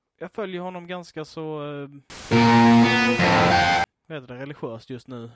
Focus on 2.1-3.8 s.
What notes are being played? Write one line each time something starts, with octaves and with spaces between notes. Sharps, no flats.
A#2 A#4
B3
F2 A2
F5 G5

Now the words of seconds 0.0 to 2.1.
jag följer honom ganska så eh,